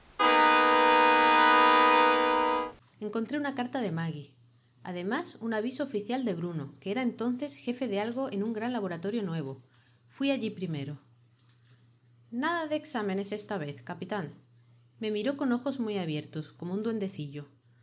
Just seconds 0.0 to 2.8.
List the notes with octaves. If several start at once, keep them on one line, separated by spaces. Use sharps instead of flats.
A#3 B3 D#4 G#4 B4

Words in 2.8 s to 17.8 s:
Encontré una carta de Maggie. Además, un aviso oficial de Bruno, que era entonces jefe de algo en un gran laboratorio nuevo. Fui allí primero. Nada de exámenes esta vez, capitán, me miró con ojos muy abiertos, como un duendecillo.